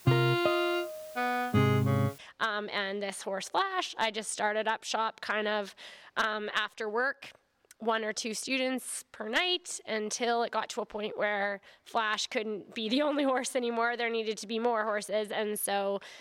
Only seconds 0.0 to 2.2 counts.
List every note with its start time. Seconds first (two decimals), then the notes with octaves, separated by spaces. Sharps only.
0.07 C3 F4 A#4
0.45 D#5
1.17 B3
1.54 G#2 C3 G#3
1.86 C#3